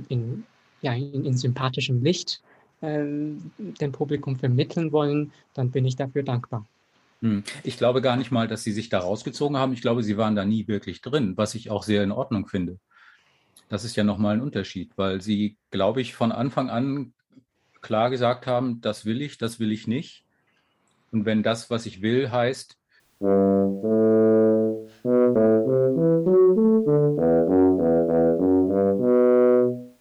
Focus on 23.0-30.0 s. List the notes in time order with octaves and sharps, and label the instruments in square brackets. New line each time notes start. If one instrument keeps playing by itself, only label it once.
[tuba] G2
A2
B2
A2
C3
E3
F#3
A3
D3
E2
F#2
E2
E2
F#2
G2
B2